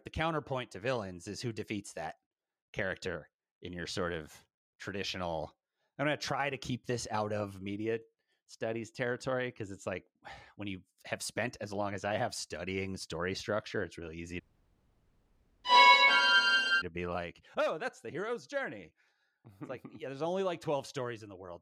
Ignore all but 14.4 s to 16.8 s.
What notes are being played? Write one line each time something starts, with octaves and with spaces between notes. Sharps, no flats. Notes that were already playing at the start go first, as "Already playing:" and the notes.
C#5 B5
F6 G6